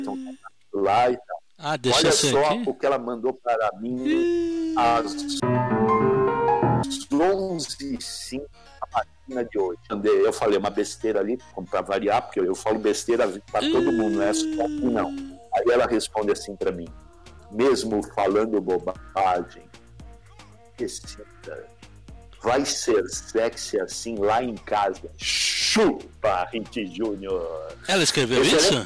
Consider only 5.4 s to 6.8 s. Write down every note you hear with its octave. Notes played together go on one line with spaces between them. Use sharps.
B2
A5
A2
C6
C3
C3
A#4
G#5
E1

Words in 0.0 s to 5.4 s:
ter um lá e tal. Ah, deixa Olha só aqui. o que ela mandou para mim às